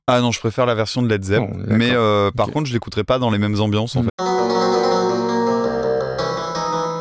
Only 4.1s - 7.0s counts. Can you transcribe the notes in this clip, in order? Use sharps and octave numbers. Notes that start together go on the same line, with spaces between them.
F#3
B3
A#2
C#4
F#3
C4
A#2 B3
C4
F#3
A#2
A#3
C3
C2
C2
C2
E3 C#4
E3
E3 D#4
E3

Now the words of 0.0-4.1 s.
Ah non, je préfère la version de Led Zepp. D'accord. mais par contre, je l'écouterai pas dans les mêmes ambiances, en Mhm.